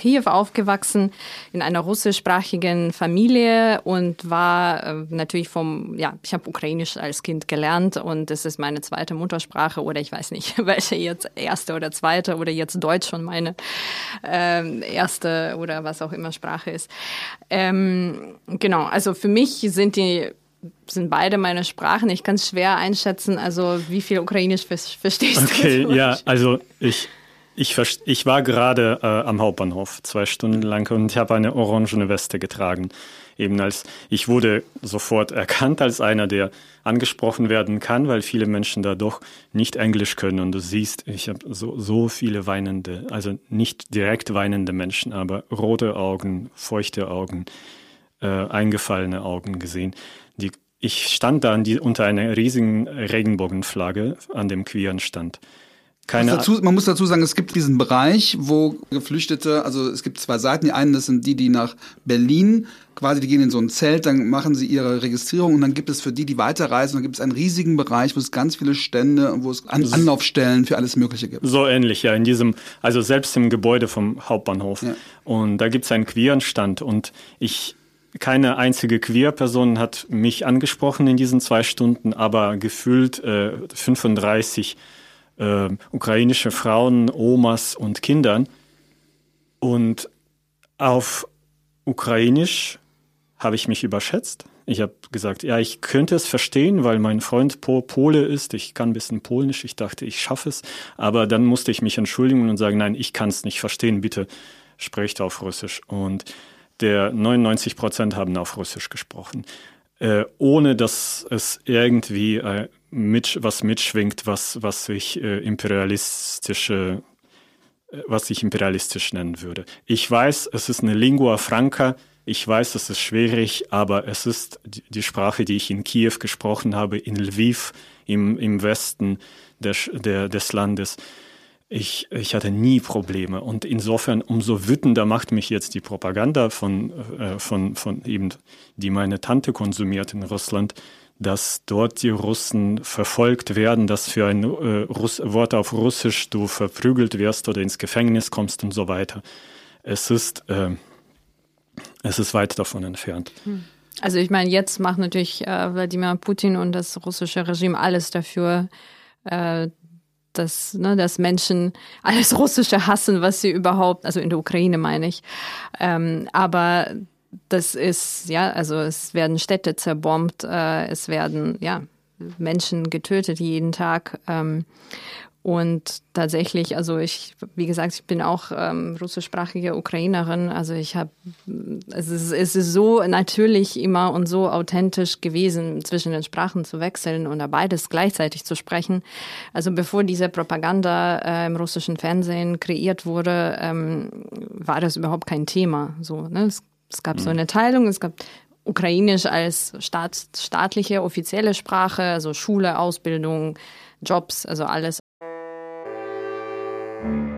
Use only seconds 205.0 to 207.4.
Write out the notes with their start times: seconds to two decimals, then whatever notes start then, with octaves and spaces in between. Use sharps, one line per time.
205.21 E3
205.85 A2 G4
207.00 D2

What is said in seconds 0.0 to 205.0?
Kiew aufgewachsen, in einer russischsprachigen Familie und war äh, natürlich vom ja, ich habe Ukrainisch als Kind gelernt und es ist meine zweite Muttersprache oder ich weiß nicht, welche jetzt erste oder zweite oder jetzt Deutsch schon meine ähm, erste oder was auch immer Sprache ist. Ähm, genau, also für mich sind die sind beide meine Sprachen. Ich kann es schwer einschätzen, also wie viel Ukrainisch verstehst okay, du? Okay, ja, also ich, ich, ich war gerade äh, am Hauptbahnhof, zwei Stunden lang, und ich habe eine orangene Weste getragen. Eben als ich wurde sofort erkannt als einer, der angesprochen werden kann, weil viele Menschen da doch nicht Englisch können. Und du siehst, ich habe so, so viele weinende, also nicht direkt weinende Menschen, aber rote Augen, feuchte Augen, äh, eingefallene Augen gesehen. Die, ich stand da die, unter einer riesigen Regenbogenflagge an dem queeren Stand. Keine dazu, man muss dazu sagen, es gibt diesen Bereich, wo Geflüchtete, also es gibt zwei Seiten. Die einen, das sind die, die nach Berlin quasi, die gehen in so ein Zelt, dann machen sie ihre Registrierung und dann gibt es für die, die weiterreisen, dann gibt es einen riesigen Bereich, wo es ganz viele Stände, wo es An Anlaufstellen für alles Mögliche gibt. So ähnlich, ja, in diesem, also selbst im Gebäude vom Hauptbahnhof. Ja. Und da gibt es einen queeren Stand und ich, keine einzige Queer-Person hat mich angesprochen in diesen zwei Stunden, aber gefühlt äh, 35 äh, ukrainische Frauen, Omas und Kindern. Und auf Ukrainisch habe ich mich überschätzt. Ich habe gesagt, ja, ich könnte es verstehen, weil mein Freund Pole ist. Ich kann ein bisschen Polnisch. Ich dachte, ich schaffe es. Aber dann musste ich mich entschuldigen und sagen, nein, ich kann es nicht verstehen. Bitte sprecht auf Russisch. Und der 99 Prozent haben auf Russisch gesprochen, äh, ohne dass es irgendwie äh, mit, was mitschwingt, was, was ich äh, imperialistische, äh, was ich imperialistisch nennen würde. Ich weiß, es ist eine Lingua franca. Ich weiß, es ist schwierig, aber es ist die Sprache, die ich in Kiew gesprochen habe, in Lviv, im, im Westen der, der, des Landes. Ich, ich hatte nie Probleme. Und insofern, umso wütender macht mich jetzt die Propaganda von, äh, von, von eben, die meine Tante konsumiert in Russland, dass dort die Russen verfolgt werden, dass für ein äh, Wort auf Russisch du verprügelt wirst oder ins Gefängnis kommst und so weiter. Es ist, äh, es ist weit davon entfernt. Hm. Also ich meine, jetzt macht natürlich äh, Wladimir Putin und das russische Regime alles dafür, äh, dass, ne, dass Menschen alles Russische hassen, was sie überhaupt, also in der Ukraine meine ich. Ähm, aber das ist, ja, also es werden Städte zerbombt, äh, es werden, ja, Menschen getötet jeden Tag. Ähm, und tatsächlich, also ich, wie gesagt, ich bin auch ähm, russischsprachige Ukrainerin. Also ich habe, es ist, es ist so natürlich immer und so authentisch gewesen, zwischen den Sprachen zu wechseln und beides gleichzeitig zu sprechen. Also bevor diese Propaganda äh, im russischen Fernsehen kreiert wurde, ähm, war das überhaupt kein Thema. So, ne? es es gab so eine Teilung, es gab Ukrainisch als Staat, staatliche, offizielle Sprache, also Schule, Ausbildung, Jobs, also alles